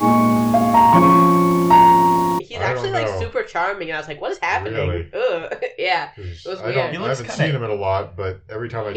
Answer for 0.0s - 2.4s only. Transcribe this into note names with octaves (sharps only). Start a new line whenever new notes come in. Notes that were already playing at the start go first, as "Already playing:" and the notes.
Already playing: A#2 G#3 D#4 G#5 C#6
F5
A#5
F3 C#4 F4 C#6
A#5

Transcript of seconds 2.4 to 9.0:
He's I actually like super charming, and I was like, "What is happening?" Really? Ugh. yeah, 'Cause was I, weird. don't, He I haven't kinda- seen him in a lot, but every time I He